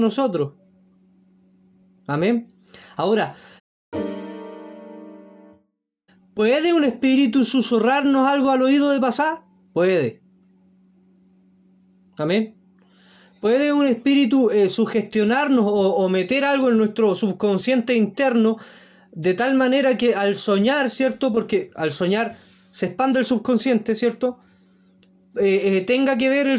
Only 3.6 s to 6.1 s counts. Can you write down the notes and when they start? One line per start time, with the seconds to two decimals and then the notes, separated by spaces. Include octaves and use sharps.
3.93 G3 A3 D4 D#4 A#4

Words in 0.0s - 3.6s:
nosotros. Amén. Ahora,